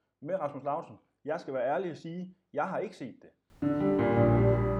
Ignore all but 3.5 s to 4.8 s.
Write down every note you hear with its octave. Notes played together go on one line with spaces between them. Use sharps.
D3
G3
A#2
A#1
G3
G3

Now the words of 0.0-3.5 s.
med Rasmus Lausen. Jeg skal være ærlig og sige, jeg har ikke set det.